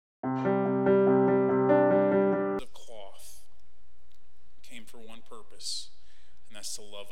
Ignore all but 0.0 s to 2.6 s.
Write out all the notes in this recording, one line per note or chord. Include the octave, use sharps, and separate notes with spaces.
C3
G3
C3
G3
C3
G3
C3
D4
G3
G3
G3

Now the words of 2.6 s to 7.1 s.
of cloth, came for one purpose, and that's to love